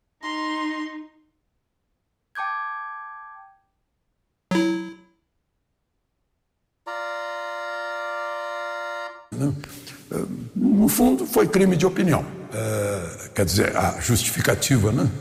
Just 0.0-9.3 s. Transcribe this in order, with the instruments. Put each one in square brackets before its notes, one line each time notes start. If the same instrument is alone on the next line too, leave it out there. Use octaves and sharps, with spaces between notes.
[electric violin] D#4 [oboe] A#5 [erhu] C6
[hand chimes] G5 A5 D6 G6 G#6
[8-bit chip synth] F#3 E4
[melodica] F4 D5 A#5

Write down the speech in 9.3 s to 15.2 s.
Né? Eh, no fundo, foi crime de opinião. É, quer dizer, a justificativa, né?